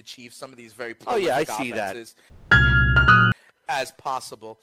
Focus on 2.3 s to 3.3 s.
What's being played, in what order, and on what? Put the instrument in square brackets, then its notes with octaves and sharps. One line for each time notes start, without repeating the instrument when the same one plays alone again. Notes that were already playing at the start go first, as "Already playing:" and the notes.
[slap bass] C2 A#2 F#3 [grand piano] F6 G#6
[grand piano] F6
[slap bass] A#2 F#3 [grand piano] D#6 F#6